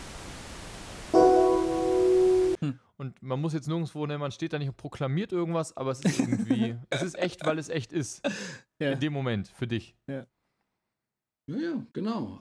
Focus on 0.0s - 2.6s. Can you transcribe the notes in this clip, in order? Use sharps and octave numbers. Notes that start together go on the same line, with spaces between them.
E4 F#4 B4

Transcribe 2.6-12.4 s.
Hm. Und man muss jetzt nirgendwo, ne, man steht da nicht und proklamiert irgendwas, aber es ist irgendwie, es ist echt, weil es echt ist. Ja. In dem Moment, für dich. Ja. Ja, ja, genau.